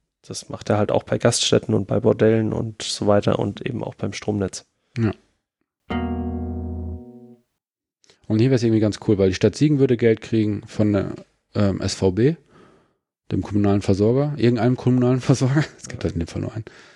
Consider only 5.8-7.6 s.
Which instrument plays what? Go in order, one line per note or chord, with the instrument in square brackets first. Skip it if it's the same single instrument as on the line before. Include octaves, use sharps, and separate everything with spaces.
[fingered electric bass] E2 G3 [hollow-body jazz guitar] B2 A#3